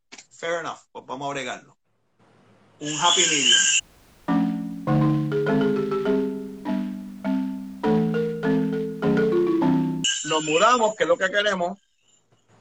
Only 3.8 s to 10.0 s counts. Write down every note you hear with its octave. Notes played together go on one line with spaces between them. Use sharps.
F3 A3 C#4 D4
D3 F3 A3 D#4
D#4
G#4
D#3 G#3 C4 A4
G#4
G4
G4
G3 C4 G#4
G3 B3 D4
G3 C4
E3 A3 D4 A4
A#4
E3 G#3 C4 A4
A4
D#3 F#3 A3 C#4 G#4
A4
F4
E4
E3 G3 C4 D4